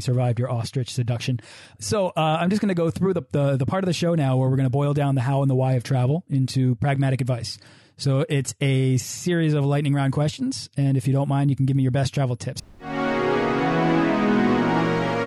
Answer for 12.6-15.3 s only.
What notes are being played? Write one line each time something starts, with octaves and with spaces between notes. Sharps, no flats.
D#3 A#3 C#4 F#4
B2 A#3 C#4 G#4
C#3 E3 B3 F#4
C#3 E3 G#3 B3 E4
B2 G#3 B3 D#4
A#2 G#3 B3 F#4
E3 A#3 C#4 A#4
A#2 A#3 C#4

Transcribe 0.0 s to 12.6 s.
survived your ostrich seduction. So uh, I'm just going to go through the, the the part of the show now where we're going to boil down the how and the why of travel into pragmatic advice. So it's a series of lightning round questions. And if you don't mind, you can give me your best travel tips.